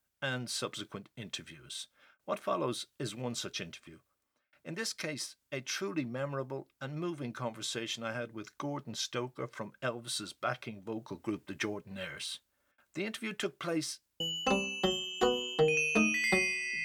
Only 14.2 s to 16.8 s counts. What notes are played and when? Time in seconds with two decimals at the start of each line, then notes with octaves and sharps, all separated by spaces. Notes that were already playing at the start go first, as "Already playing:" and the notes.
Already playing: E3 F#7
14.47 G3 C4 E7
14.83 F#3 G7
15.21 B3 F#4 F#7
15.59 D#3
15.68 D#7
15.77 E7
15.96 A3 D#4 D#7
16.14 B6
16.24 C7
16.32 F#3 D#7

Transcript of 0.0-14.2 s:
and subsequent interviews. What follows is one such interview. In this case, a truly memorable and moving conversation I had with Gordon Stoker from Elvis's backing vocal group, the Jordanaires. The interview took place